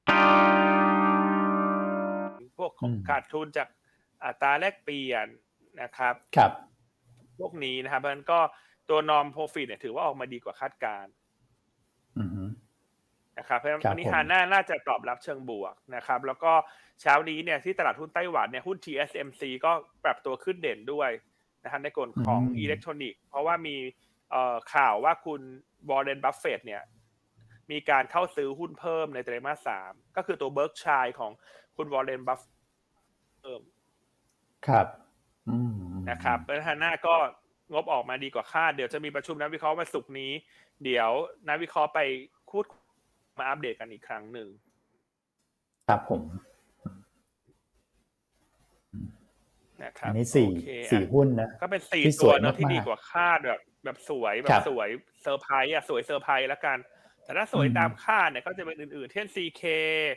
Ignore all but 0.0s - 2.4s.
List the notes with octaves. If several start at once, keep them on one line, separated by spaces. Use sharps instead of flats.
G3 D4 D#4 F4 G4